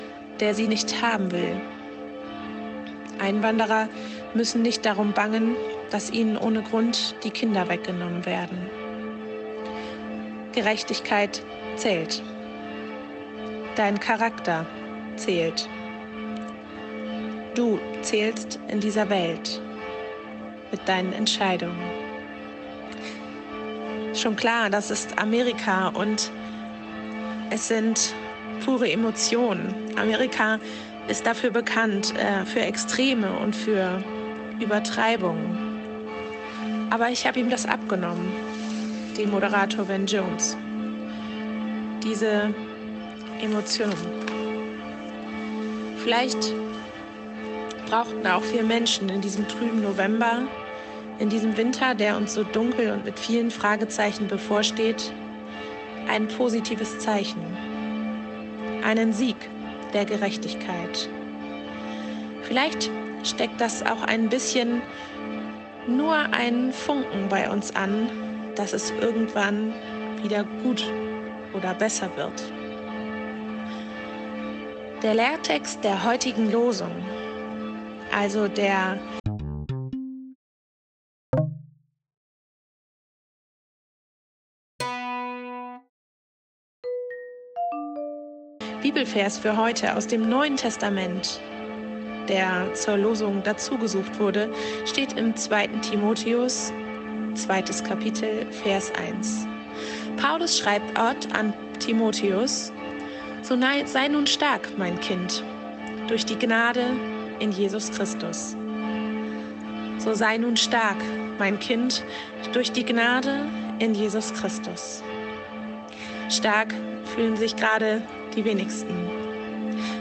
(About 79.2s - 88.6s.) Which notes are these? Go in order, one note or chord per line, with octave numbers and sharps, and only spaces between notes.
G#2
D2
C3
C4
C3 D#3
B3
B4
A#6
F5
D4
D5